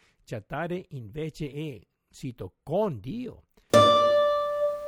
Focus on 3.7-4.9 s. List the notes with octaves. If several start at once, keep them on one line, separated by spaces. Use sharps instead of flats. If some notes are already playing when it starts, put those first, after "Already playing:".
D5